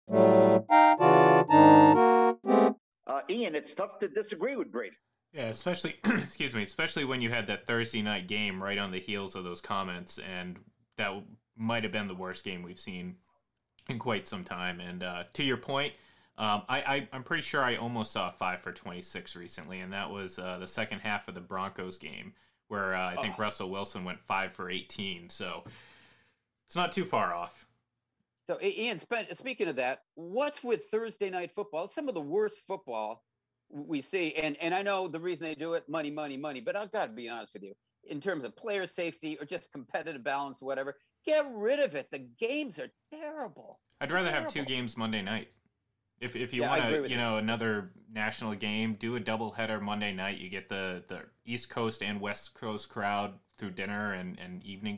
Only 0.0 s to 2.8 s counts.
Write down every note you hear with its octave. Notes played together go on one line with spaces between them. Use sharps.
A2 F#3 G3 A3
D#4 F5 G5 A#5
C#3 E3 F4 F#4 D5 A5
G#2 D#3 D4 D#4 A5 A#5
A#3 F#4 A#4
G#3 A3 B3 C4 G4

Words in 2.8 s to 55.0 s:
uh, Ian, it's tough to disagree with Brady. Yeah, especially excuse me, especially when you had that Thursday night game right on the heels of those comments, and that might have been the worst game we've seen in quite some time. And uh, to your point, um, I, I I'm pretty sure I almost saw five for 26 recently, and that was uh, the second half of the Broncos game where uh, I think oh. Russell Wilson went five for 18. So it's not too far off. So, Ian, speaking of that, what's with Thursday night football? It's some of the worst football we see. And, and I know the reason they do it money, money, money. But I've got to be honest with you in terms of player safety or just competitive balance, whatever, get rid of it. The games are terrible. I'd rather terrible. have two games Monday night. If if you yeah, want to, you know, another national game, do a double header Monday night. You get the the East Coast and West Coast crowd through dinner and, and evening